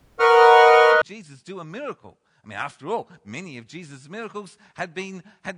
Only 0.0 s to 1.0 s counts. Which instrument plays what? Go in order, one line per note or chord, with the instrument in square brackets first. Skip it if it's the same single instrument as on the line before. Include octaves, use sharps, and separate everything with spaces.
[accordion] A#4 B4 D#5 F#5 C#6 F6